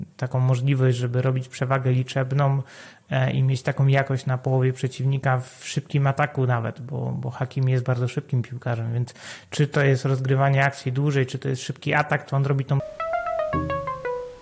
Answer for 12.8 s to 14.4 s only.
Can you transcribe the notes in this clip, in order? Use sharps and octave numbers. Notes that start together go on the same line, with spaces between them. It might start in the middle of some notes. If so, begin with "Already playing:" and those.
Already playing: D5 D#5
E5
F5
E5
D#5
E2 C3 D#3 C#5
C#5
C5
B4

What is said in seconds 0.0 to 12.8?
taką możliwość, żeby robić przewagę liczebną e, i mieć taką jakość na połowie przeciwnika w szybkim ataku nawet, bo, bo Hakim jest bardzo szybkim piłkarzem, więc czy to jest rozgrywanie akcji dłużej, czy to jest szybki atak, to on robi tą